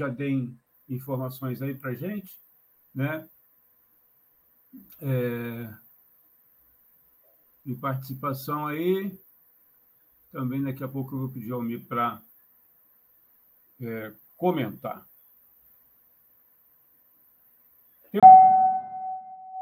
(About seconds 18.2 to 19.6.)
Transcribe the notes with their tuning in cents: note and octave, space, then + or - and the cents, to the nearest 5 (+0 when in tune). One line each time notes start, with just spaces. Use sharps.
F#5 +30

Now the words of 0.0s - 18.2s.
já tem informações aí para a gente, né? É, em participação aí, também daqui a pouco eu vou pedir ao Almir para é, comentar. Tem